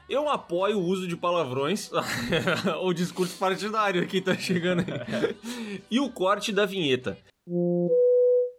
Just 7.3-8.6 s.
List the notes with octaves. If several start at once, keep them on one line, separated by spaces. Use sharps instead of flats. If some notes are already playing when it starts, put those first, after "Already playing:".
F3
B4